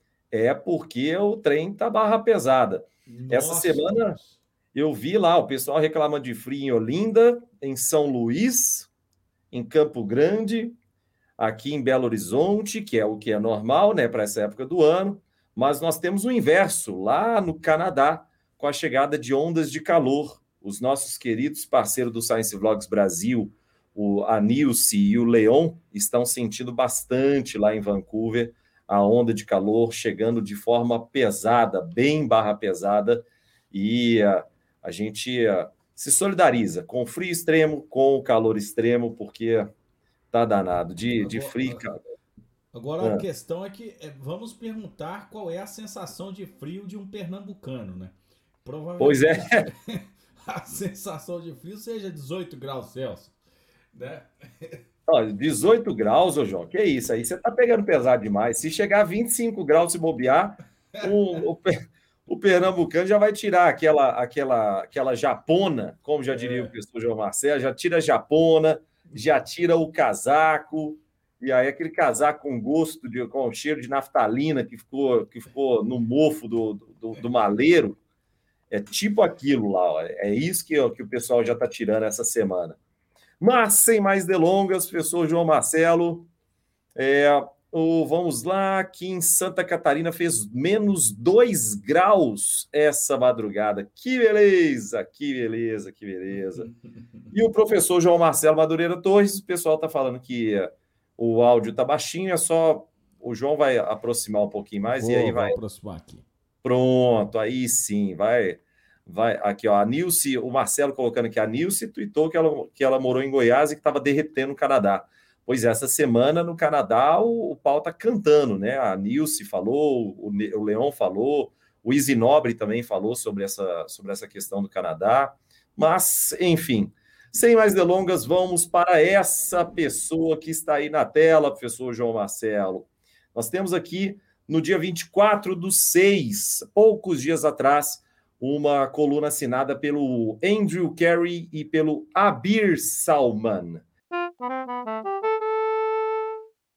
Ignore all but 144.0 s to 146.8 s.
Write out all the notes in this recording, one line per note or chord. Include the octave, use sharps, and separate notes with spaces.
F4
B3
C4
B3
A3
G4
A4
A4